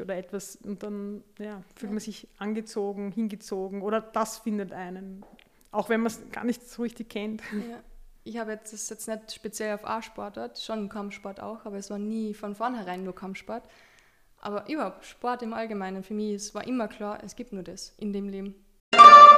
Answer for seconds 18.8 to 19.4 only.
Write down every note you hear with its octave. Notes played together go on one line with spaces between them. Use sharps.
F5
D6
D5